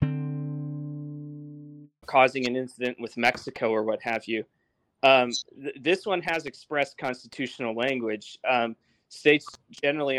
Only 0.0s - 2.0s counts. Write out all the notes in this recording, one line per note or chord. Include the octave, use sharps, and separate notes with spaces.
D3 C4